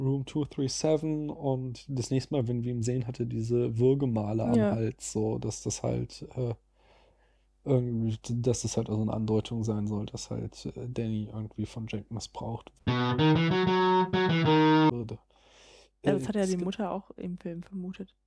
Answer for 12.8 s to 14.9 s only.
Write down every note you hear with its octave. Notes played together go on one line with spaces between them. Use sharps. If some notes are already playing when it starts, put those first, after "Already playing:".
B2
D#3
E3
F#3
F#3
F#3
E3
D#3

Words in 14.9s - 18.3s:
würde. Ja, Äh, das hat ja es die Mutter auch im Film vermutet.